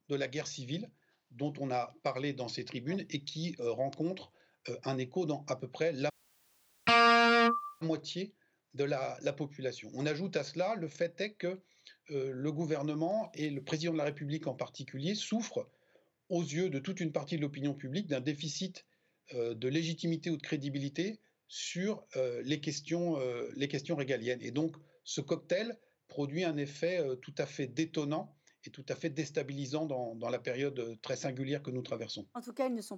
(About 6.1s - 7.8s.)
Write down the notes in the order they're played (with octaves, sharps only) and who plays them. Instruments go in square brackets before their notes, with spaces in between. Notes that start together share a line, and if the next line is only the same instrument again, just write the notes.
[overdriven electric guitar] A#3 [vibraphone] D6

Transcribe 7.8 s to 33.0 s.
moitié de la, population. On ajoute à cela le fait est que euh, le gouvernement et le président de la République en particulier souffrent aux yeux de toute une partie de l'opinion publique d'un déficit euh, de légitimité ou de crédibilité sur euh, les, questions, les questions régaliennes. Et donc ce cocktail produit un effet tout à fait détonnant est tout à fait déstabilisant dans, dans, la période très singulière que nous traversons. En tout cas, ils ne sont